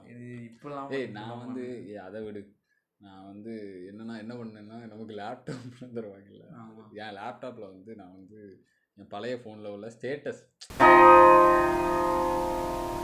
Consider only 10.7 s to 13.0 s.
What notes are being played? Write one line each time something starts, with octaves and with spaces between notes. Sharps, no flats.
C3 F3 D#4 D#5